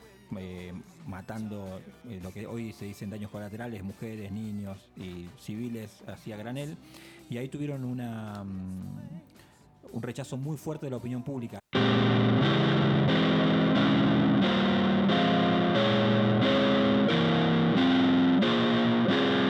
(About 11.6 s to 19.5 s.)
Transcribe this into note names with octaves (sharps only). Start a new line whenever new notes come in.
A#2 G#3 C4 G4
C#3 E3 G#3 E4 G4
E3 G#3 C4
C3 E3 G#3 C#4 E4
G3 A#3 F4 C5
F3 G#3 C4 F4
A#2 G#3 E4 G#4 C#5
G#3 C4 E4 G#4 C#5
E3 A#3 E4 A#4
G3 C4 F4
A#3 F4 G#4 C5
G3 C4 F4 G#4